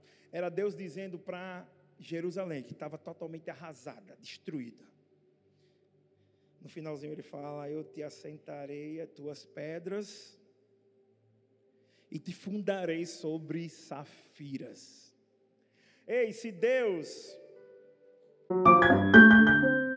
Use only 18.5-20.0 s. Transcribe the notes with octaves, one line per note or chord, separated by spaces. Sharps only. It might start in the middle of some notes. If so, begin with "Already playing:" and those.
Already playing: F#3
F3 D6
G#6
G2
A3 G6
G6
D3
G6
C4